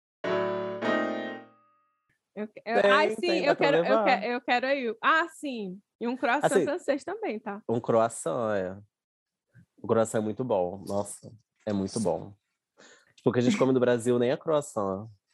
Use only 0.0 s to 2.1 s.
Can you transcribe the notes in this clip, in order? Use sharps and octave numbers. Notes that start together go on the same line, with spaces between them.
A2 F#3 A3 D4
A#2 A3 C4 D#4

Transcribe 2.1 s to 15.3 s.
Eu, eu, Tem, ai, sim, tem, eu quero, eu, quero, eu quero aí. Ah, sim. E um croissant Assim, francês também, tá? Um croissant, é. O croissant é muito bom, nossa. É muito bom. Tipo, o que a gente come no Brasil nem é croissant.